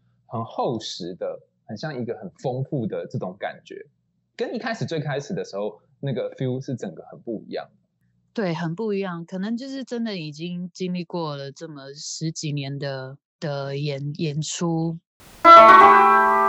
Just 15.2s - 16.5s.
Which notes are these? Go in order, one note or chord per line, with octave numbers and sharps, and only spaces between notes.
E4
A3
F#4
G4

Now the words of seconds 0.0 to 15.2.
很厚实的，很像一个很丰富的这种感觉，跟一开始最开始的时候那个 feel 是整个很不一样。对，很不一样，可能就是真的已经经历过了这么十几年的的演演出，